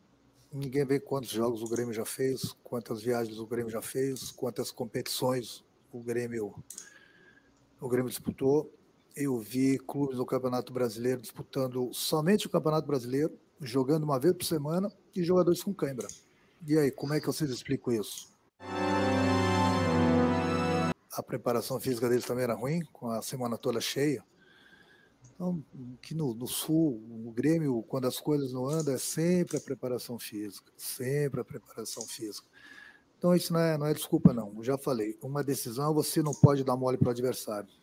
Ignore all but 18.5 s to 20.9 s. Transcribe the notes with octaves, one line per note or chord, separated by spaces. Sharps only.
G2 F#3 C4 A5
C6
F#2 E3 B3
E6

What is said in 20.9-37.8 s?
A preparação física deles também era ruim, com a semana toda cheia. Então, que no, no, sul, no Grêmio, quando as coisas não andam, é sempre a preparação física, sempre a preparação física. Então isso não é, não é desculpa, não. Eu já falei, uma decisão você não pode dar mole para o adversário.